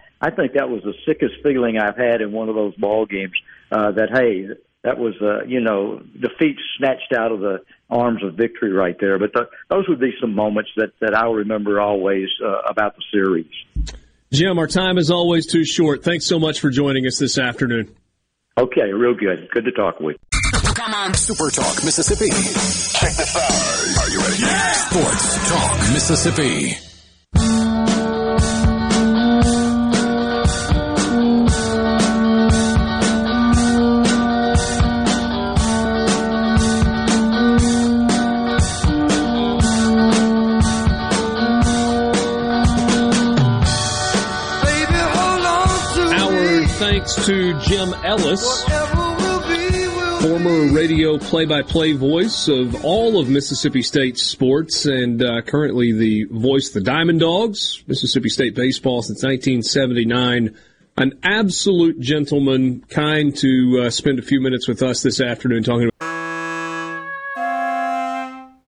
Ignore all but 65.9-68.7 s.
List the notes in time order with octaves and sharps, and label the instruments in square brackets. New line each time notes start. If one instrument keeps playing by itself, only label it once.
[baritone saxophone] E3 [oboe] C#5
[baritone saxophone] C4 [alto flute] F5